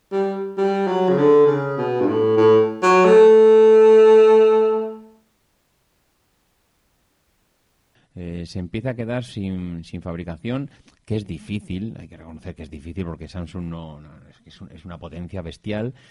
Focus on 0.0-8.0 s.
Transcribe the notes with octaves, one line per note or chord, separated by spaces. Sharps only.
G3
G3
F#3
C#3
D3
C#3
B2
G2
A2
A2
F#3
A3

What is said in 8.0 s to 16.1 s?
eh, se empieza a quedar sin, sin fabricación, que es difícil, hay que reconocer que es difícil porque Samsung no, es, una potencia bestial,